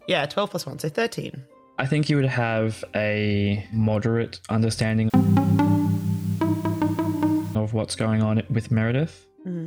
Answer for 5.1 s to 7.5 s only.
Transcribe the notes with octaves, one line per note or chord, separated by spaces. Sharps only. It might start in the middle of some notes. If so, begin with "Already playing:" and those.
G#2 E3 G3 C4
C#4
D4
E4
D#4
E4
D#4
E4
D#4
D4
D#4